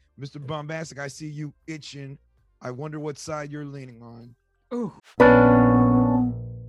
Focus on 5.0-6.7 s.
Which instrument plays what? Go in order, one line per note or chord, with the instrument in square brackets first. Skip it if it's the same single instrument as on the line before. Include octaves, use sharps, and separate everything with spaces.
[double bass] A#1 [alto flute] B3 [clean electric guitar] C#4 D4 [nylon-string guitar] B4